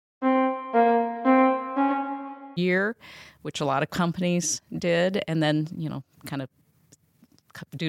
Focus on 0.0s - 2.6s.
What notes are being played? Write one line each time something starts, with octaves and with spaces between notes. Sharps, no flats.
C4
A#3
C4
C#4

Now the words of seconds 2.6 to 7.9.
year, which a lot of companies did. And then, you know, kind of due